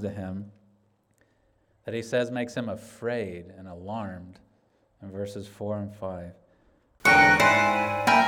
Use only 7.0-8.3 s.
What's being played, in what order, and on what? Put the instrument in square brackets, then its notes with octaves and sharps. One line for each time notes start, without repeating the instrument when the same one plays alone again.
[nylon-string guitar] E2 D3 G5 [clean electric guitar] G#2 A4 A#4 [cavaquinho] C#6 [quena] F#6
[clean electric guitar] G#2 E4 [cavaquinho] C5 [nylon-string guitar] D5 [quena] G#5
[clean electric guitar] A#3 B5 [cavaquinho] A#4 E5 G5 [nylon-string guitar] G#5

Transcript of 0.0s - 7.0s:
to him that he says makes him afraid and alarmed in verses 4 and 5.